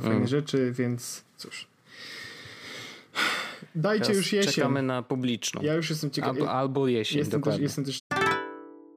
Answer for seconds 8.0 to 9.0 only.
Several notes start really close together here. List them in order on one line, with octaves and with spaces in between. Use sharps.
D4 G4 A4 E4 B4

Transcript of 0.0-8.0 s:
Mm. fajnych rzeczy, więc cóż. Dajcie Teraz już jesień. Czekamy na publiczną. Ja już jestem ciekawy. Albo, albo jesień, Jestem też, dokładnie. jestem też